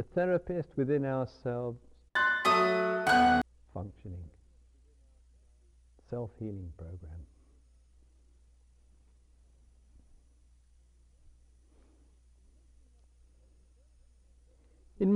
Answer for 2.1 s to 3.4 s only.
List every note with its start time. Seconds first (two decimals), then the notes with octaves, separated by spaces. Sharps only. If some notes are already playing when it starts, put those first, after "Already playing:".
2.15 C6 F#6 A6
2.45 F#3 A3 A4 E5 D#6
3.07 D#1 B3 F#5 F#6